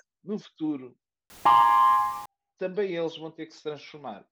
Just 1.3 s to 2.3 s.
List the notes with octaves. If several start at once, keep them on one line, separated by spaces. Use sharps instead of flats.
G#5 A#5 C6 D6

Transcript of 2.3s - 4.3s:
também eles vão ter que se transformar.